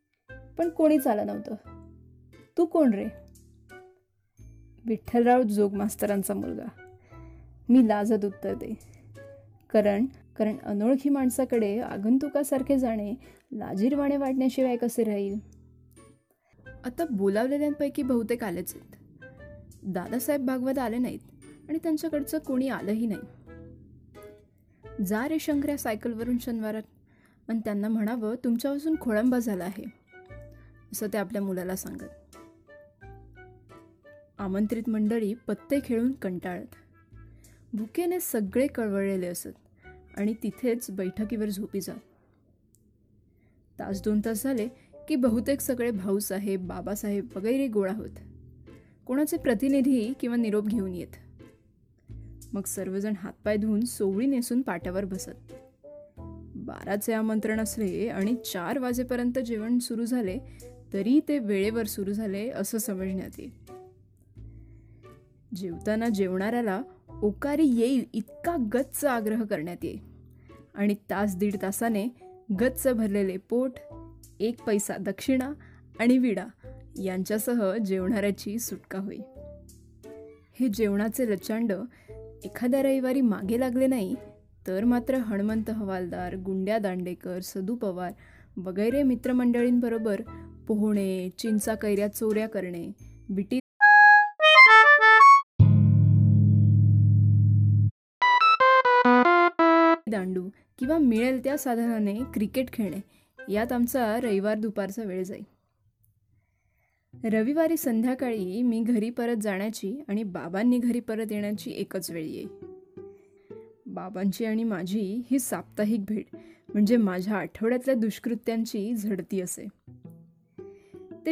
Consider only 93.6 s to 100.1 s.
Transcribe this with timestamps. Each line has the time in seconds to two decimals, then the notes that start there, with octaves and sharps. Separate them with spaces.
93.82 G#5
94.42 D#5
94.56 C6
94.68 A4
94.84 D5
95.00 A4
95.20 C#6
95.59 G#2 D3 F3 G#3
98.22 B5
98.41 E6
98.60 C5
98.85 B4
99.05 B3
99.25 F4
99.59 E4